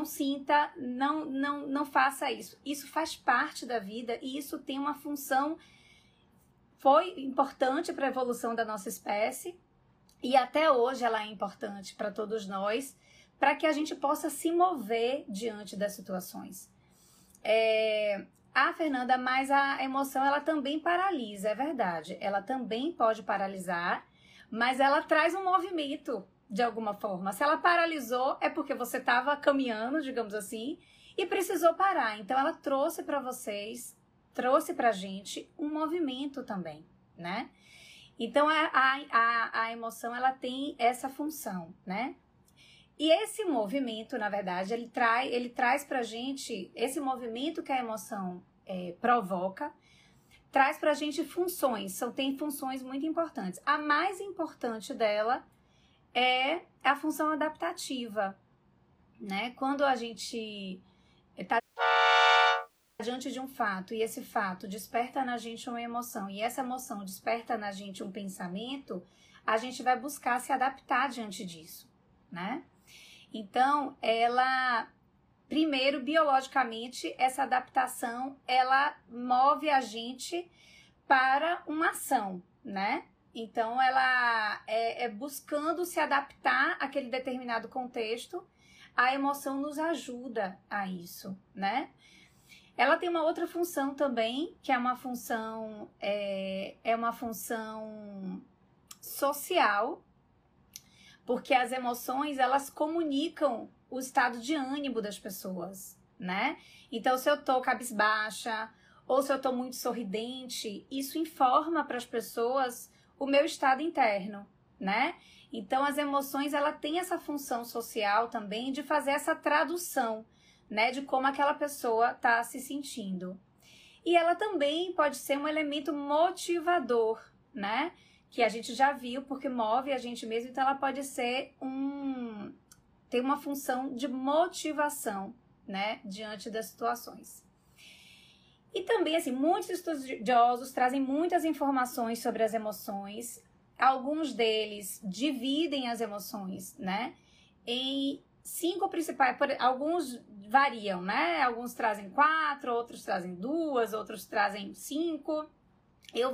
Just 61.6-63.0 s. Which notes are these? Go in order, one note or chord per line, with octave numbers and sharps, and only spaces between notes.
A#4 C#5 E5 F#5 A5 D6